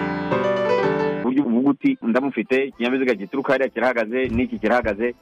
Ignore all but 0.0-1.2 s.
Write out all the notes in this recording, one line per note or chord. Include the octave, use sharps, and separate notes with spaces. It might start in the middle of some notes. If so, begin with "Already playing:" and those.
Already playing: F2 D3 G3
B2 G3 C5
D5
D5
A4
B4
G4
E2 D3 G3 A4
A4